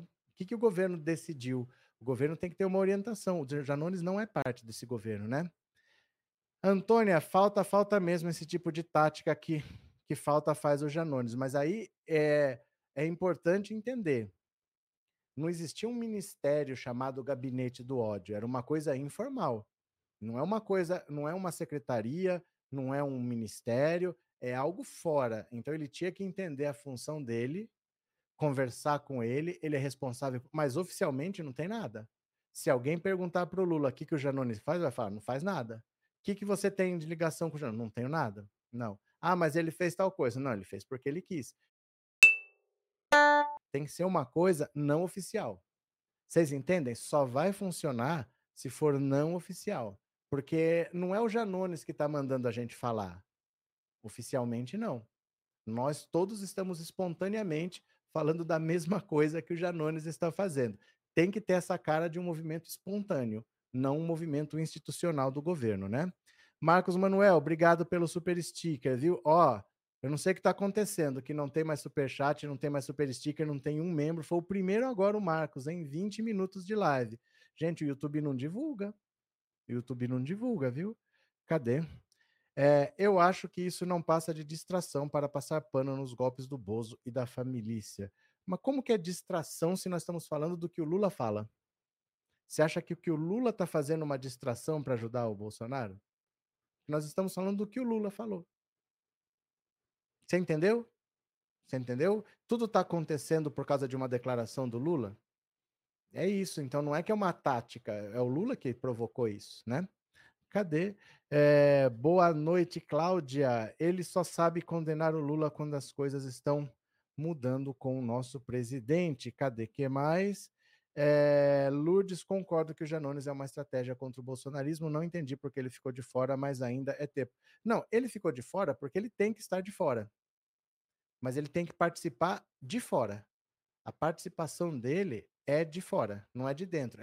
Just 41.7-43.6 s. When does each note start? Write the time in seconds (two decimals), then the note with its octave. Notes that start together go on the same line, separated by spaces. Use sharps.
42.23 E7
43.12 D4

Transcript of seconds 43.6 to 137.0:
Tem que ser uma coisa não oficial. Vocês entendem? Só vai funcionar se for não oficial. Porque não é o Janones que está mandando a gente falar. Oficialmente, não. Nós todos estamos espontaneamente falando da mesma coisa que o Janones está fazendo. Tem que ter essa cara de um movimento espontâneo, não um movimento institucional do governo, né? Marcos Manuel, obrigado pelo super sticker, viu? Ó, eu não sei o que está acontecendo, que não tem mais super chat, não tem mais super sticker, não tem um membro. Foi o primeiro agora o Marcos, em 20 minutos de live. Gente, o YouTube não divulga. O YouTube não divulga, viu? Cadê? É, eu acho que isso não passa de distração para passar pano nos golpes do Bozo e da família. Mas como que é distração se nós estamos falando do que o Lula fala? Você acha que o que o Lula está fazendo é uma distração para ajudar o Bolsonaro? Nós estamos falando do que o Lula falou. Você entendeu? Você entendeu? Tudo está acontecendo por causa de uma declaração do Lula? É isso. Então não é que é uma tática, é o Lula que provocou isso, né? Cadê? É, boa noite, Cláudia. Ele só sabe condenar o Lula quando as coisas estão mudando com o nosso presidente. Cadê? que mais? É, Lourdes, concordo que o Janones é uma estratégia contra o bolsonarismo. Não entendi porque ele ficou de fora, mas ainda é tempo. Não, ele ficou de fora porque ele tem que estar de fora. Mas ele tem que participar de fora. A participação dele é de fora, não é de dentro.